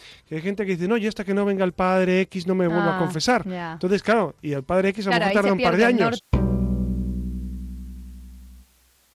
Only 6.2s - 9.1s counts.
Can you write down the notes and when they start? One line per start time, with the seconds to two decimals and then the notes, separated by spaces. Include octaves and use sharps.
6.33 B1 B2 G3